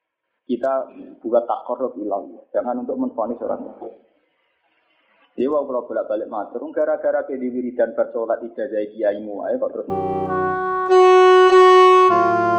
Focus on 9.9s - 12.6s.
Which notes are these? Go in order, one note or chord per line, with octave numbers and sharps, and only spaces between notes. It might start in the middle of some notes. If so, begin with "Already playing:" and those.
Already playing: F#2 D#3 F#3 G4
F#4
F#4
F#4
A2 F#3 F4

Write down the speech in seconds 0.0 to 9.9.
Kita buat takor ilang, jangan untuk menfonis orang lain. Dewa kalau bolak balik matur, gara-gara ke di wiridan bersolat ijazah kiaimu, ayo kok terus